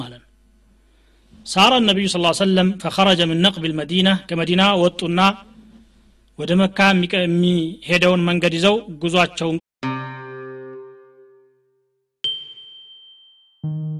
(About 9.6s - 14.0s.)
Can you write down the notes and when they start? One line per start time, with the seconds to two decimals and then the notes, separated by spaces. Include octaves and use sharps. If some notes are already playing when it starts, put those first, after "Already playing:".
9.83 C3
12.24 G7
13.64 D#3